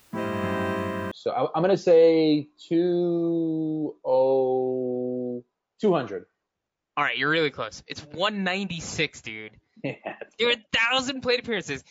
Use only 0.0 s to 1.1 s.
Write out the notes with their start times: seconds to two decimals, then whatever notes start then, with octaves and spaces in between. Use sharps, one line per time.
0.13 A2 E4 G4 C5 D#5
0.23 G2
0.33 G2
0.43 F#2